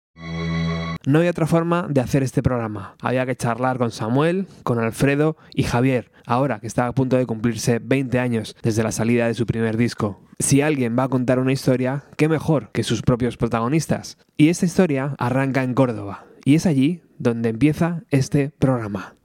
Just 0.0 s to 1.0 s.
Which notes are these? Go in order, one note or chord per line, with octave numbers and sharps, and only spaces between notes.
E2 C#6 B6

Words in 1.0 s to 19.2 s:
No hay otra forma de hacer este programa. Había que charlar con Samuel, con Alfredo y Javier, ahora que está a punto de cumplirse 20 años desde la salida de su primer disco. Si alguien va a contar una historia, qué mejor que sus propios protagonistas. Y esta historia arranca en Córdoba, y es allí donde empieza este programa.